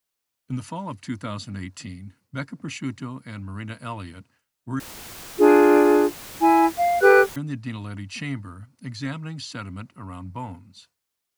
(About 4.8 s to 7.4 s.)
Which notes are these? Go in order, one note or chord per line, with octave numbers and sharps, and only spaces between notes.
D4 F4 G#4
E4 G#5
F5
G4 A4 B4 F#6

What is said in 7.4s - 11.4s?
in the Dinaledi chamber examining sediment around bones.